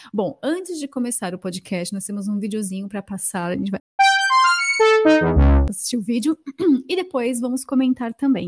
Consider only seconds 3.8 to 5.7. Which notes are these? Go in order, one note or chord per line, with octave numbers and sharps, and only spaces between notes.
G5
G6
C6
F6
C#7
A4
D#4
E2
C#2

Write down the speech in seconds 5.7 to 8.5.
assistir o vídeo e depois vamos comentar também.